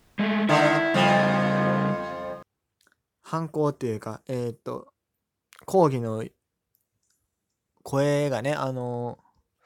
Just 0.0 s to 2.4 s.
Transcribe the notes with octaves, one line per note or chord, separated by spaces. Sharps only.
G#3 A3
D3 D#3 E4 E5
F2 C#3 F3 G3